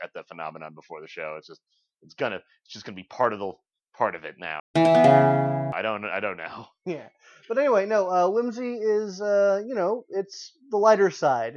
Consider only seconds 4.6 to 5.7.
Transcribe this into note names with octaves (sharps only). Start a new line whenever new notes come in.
E3
E4
B3
C#3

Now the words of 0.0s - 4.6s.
at the phenomenon before the show. It's just it's gonna it's just gonna be part of the part of it now.